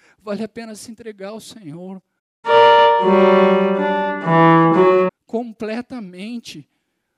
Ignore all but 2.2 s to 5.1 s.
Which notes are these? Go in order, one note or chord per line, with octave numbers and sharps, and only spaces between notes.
A#4 D5
F#3 G3
D4
E3
F#3 F#4